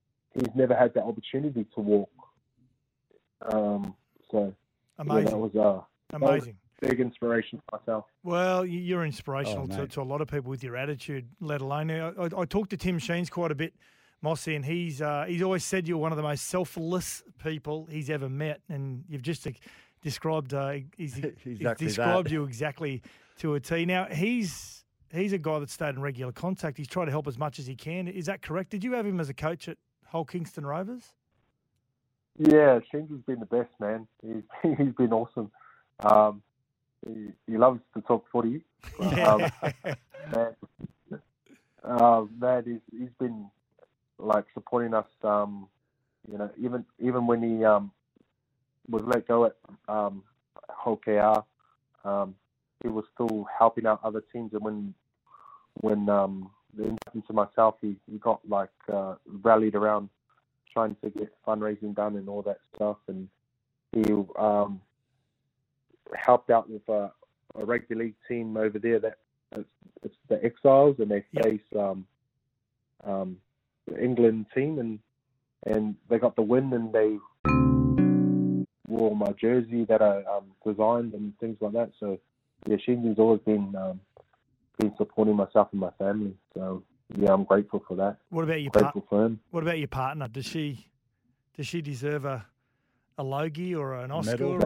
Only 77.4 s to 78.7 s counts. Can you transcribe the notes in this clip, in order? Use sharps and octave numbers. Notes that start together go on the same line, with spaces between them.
D2 C3 C4
F#3 D4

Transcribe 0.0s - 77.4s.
he's never had that opportunity to walk. Um, so yeah, Amazing. that was uh, that was Amazing. big inspiration for myself. Well, you're inspirational Oh, to, to a lot of people with your attitude, let alone. I, I, I talked to Tim Sheens quite a bit, Mossy, and he's uh, he's always said you're one of the most selfless people he's ever met, and you've just uh, described uh, he's, he's described that. you exactly to a T. Now he's he's a guy that stayed in regular contact. He's tried to help as much as he can. Is that correct? Did you have him as a coach at Hull Kingston Rovers? Yeah, Sheensy's been the best man. He's he's been awesome. Um, he, he loves to talk footy. Um, man, uh, man, he's he's been like supporting us. Um, you know, even even when he um was let go at um um, he was still helping out other teams. And when when um it happened to myself, he he got like uh, rallied around trying to get fundraising done and all that stuff, and he um helped out with a, a rugby league team over there that it's, it's the Exiles, and they Yep. face um, um, the England team, and and they got the win, and they